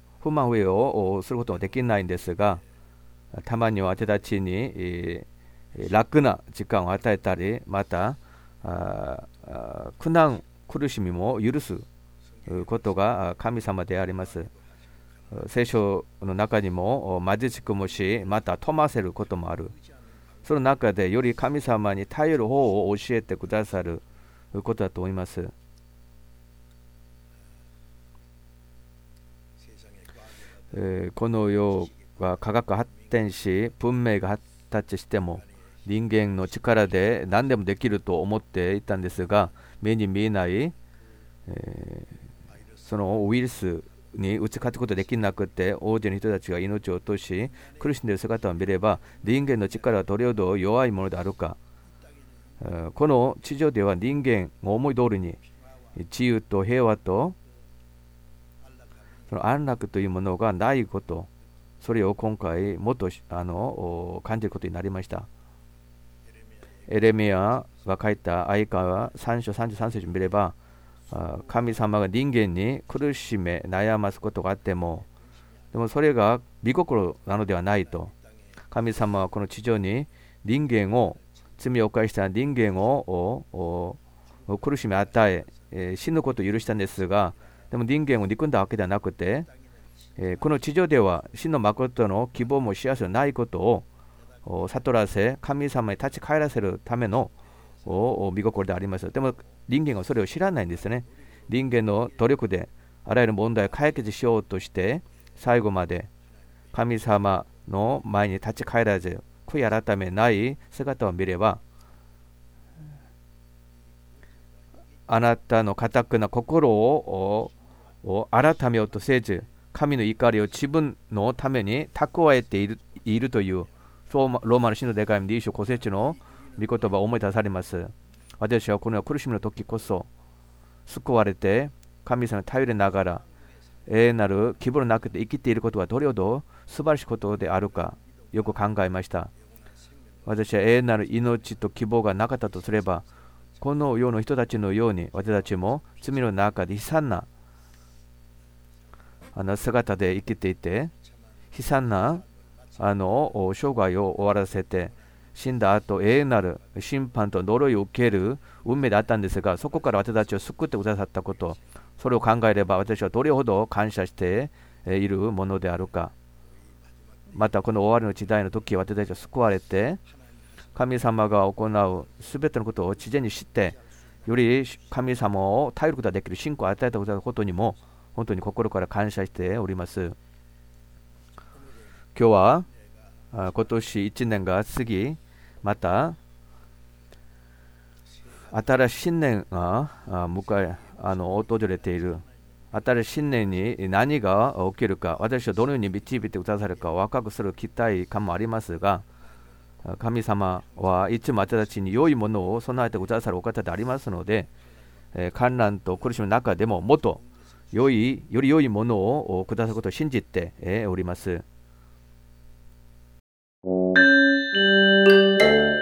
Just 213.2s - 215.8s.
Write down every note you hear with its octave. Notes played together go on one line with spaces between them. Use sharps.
F#2
C#4 G6 A6
G3 F#7
G4 G6
D2 A4 D#5 C7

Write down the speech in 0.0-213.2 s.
不満上をすることはできないんですがたまには私たちに、え楽な時間を与えたりまたあ苦難苦しみも許すことが神様であります。聖書の中にも貧しくもしまた富ませることもある。その中でより神様に頼る方を教えてくださることだと思います。え、この世は科学発展し文明が発達しても人間の力で何でもできると思っていたんですが目に見えない、えー、そのウイルスに打ち勝つことできなくて大勢の人たちが命を落とし苦しんでいる姿を見れば人間の力はどれほど弱いものであるか、この地上では人間が思い通りに自由と平和とその安楽というものがないことそれを今回もっとあの感じることになりました。エレミアが書いた相川3章33節を見れば 神様が人間に苦しめ悩ますことがあってもでもそれが見心なのではないと神様はこの地上に人間を罪を犯した人間を苦しみ与え死ぬことを許したんですがでも人間を憎んだわけではなくて、この地上では真の誠の希望も幸せのないことを悟らせ神様に立ち返らせるための見心であります。でも人間はそれを知らないんですね。人間の努力であらゆる問題を解決しようとして最後まで神様の前に立ち返らず悔い改めない姿を見ればあなたの堅くな心を改めようとせず神の怒りを自分のために蓄えているというローマの死のデカイムで一章古節の御言葉を思い出されます。私はこの苦しみの時こそ救われて神様に頼りながら永遠なる希望のなくて生きていることはどれほど素晴らしいことであるかよく考えました。私は永遠なる命と希望がなかったとすればこの世の人たちのように私たちも罪の中で悲惨なあの姿で生きていて悲惨なあの生涯を終わらせて死んだ後永遠なる審判と呪いを受ける運命であったんですがそこから私たちを救ってくださったことそれを考えれば私はどれほど感謝しているものであるかまたこの終わりの時代の時私たちは救われて神様が行うすべてのことを事前に知って、より神様を頼ることができる信仰を与えたことにも、本当に心から感謝しております。今日は 今年1年が過ぎ、また新しい新年が迎えあの訪れている新しい新年に何が起きるか私はどのように導いてくださるか若くする期待感もありますが神様はいつも私たちに良いものを備えてくださるお方でありますので、え観難と苦しみの中でももっと良い、より良いものをくださることを信じて、おります。